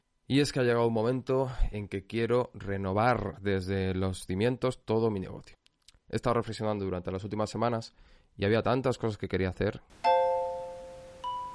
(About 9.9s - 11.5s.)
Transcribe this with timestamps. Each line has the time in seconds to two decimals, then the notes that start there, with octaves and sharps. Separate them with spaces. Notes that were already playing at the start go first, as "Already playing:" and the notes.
10.04 C5 F5 A5
11.24 B5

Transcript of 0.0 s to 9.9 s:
Y es que ha llegado un momento en que quiero renovar desde los cimientos todo mi negocio. He estado reflexionando durante las últimas semanas y había tantas cosas que quería hacer.